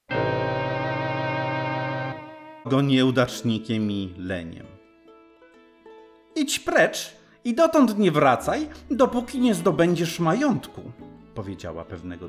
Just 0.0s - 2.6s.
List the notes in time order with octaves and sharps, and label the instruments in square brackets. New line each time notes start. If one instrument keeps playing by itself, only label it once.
[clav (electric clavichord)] A1 C5 [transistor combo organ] C3 G5 [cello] D#4 [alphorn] C#5